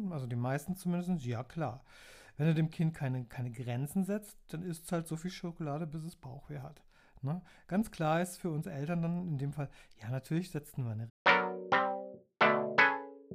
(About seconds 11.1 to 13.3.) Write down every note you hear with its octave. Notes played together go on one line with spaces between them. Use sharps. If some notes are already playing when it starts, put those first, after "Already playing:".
F#3 B3 D4 F#4 A4 A#4
G3 C4
B2 D3 A3 D4 A4
C#4 G#4 A4 B4 G#5 A5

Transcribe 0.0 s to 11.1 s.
Also die meisten zumindest, ja klar. Wenn du dem Kind keine, keine Grenzen setzt, dann isst es halt so viel Schokolade, bis es Bauchweh hat. Ne? Ganz klar ist für uns Eltern dann in dem Fall, ja, natürlich setzen wir eine